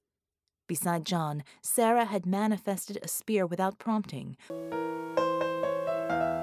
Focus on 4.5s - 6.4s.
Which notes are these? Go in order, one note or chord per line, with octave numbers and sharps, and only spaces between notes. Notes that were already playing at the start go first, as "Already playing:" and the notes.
Already playing: E3 C#5
E3 A#4
E3 C5
C5
E3 C#5
E5
E2 F5
E5